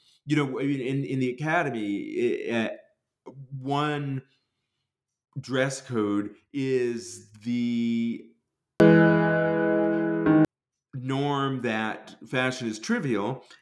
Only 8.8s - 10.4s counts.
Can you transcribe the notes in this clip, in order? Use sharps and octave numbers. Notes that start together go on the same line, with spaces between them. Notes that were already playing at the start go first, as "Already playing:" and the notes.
Already playing: E3 G#3
D#3